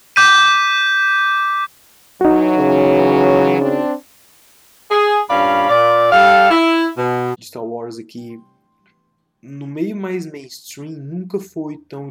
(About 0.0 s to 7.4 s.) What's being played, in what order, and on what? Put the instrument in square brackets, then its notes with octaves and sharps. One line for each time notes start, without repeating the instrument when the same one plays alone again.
[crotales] D6 G6 B6 D#7
[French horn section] E3 F#3 [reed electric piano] D#4 F#4
[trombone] C#3
[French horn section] C4 D4
[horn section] G#4
G2 A#2 C#4 D5 F5 B5
A#2 D5
G3 A4 F5
E4
B2